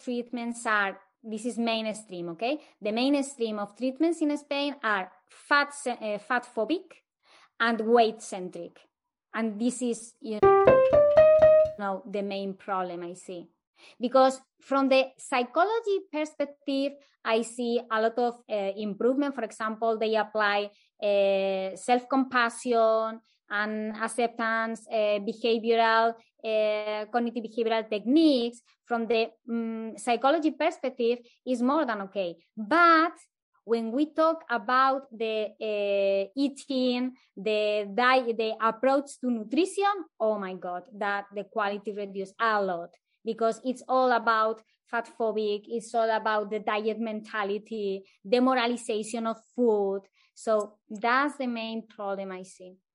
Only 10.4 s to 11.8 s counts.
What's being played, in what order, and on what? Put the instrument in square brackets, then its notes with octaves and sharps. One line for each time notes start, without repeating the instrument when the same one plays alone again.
[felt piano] G4
C5
D5
D#5
D#5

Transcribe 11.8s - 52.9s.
know the main problem i see because from the psychology perspective i see a lot of uh, improvement for example they apply uh, self compassion and acceptance, uh, behavioral, uh, cognitive behavioral techniques from the um, psychology perspective is more than okay. But when we talk about the uh, eating, the diet, the approach to nutrition, oh my God, that the quality reduced a lot because it's all about fat phobic. It's all about the diet mentality, demoralization of food. So that's the main problem I see.